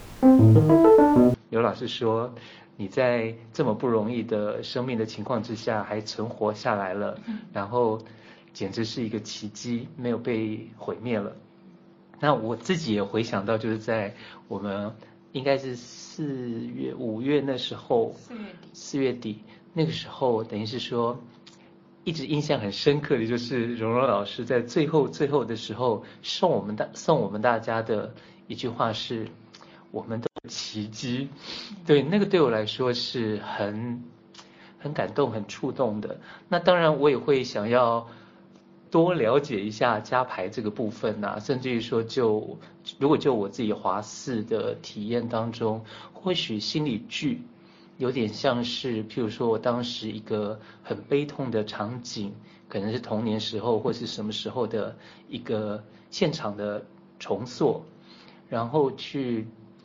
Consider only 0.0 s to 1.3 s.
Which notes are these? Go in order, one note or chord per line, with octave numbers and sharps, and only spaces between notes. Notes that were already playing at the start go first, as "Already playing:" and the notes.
C4
A2
D#3
E4
A4
D4
B2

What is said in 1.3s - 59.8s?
刘老师说，你在这么不容易的生命的情况之下还存活下来了，然后简直是一个奇迹，没有被毁灭了。那我自己也回想到，就是在我们。应该是四月、五月那时候，四月底，四月底那个时候，等于是说，一直印象很深刻的就是蓉蓉老师在最后、最后的时候送我们大送我们大家的一句话是：“我们都有奇迹。”对，那个对我来说是很很感动、很触动的。那当然，我也会想要。多了解一下加牌这个部分呐、甚至于说就如果就我自己华四的体验当中，或许心理剧有点像是，譬如说我当时一个很悲痛的场景，可能是童年时候或是什么时候的一个现场的重塑，然后去